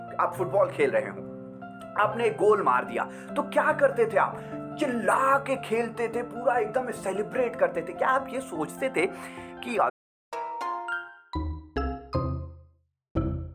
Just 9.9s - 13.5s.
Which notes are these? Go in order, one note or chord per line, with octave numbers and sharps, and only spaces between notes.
E3 E4 A#4 A#5
F4 G#4 C6
F6 G6
D#2 B5
C2 G#4 F5 E6
E2 C3 C6 D#6
G1 E2 C3 E4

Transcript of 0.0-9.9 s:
आप फुटबॉल खेल रहे हो आपने गोल मार दिया। तो क्या करते थे आप? चिल्ला के खेलते थे, पूरा एकदम सेलिब्रेट करते थे। क्या आप ये सोचते थे कि